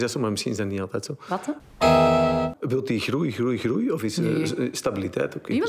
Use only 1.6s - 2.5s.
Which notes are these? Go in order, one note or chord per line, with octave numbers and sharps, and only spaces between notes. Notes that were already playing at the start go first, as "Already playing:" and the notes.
E2 D#3 G#4 E5